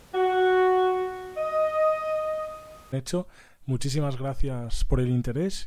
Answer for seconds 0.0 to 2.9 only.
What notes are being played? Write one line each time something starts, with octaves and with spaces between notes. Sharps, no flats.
F#4
D#5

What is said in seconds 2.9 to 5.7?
hecho, muchísimas gracias por el interés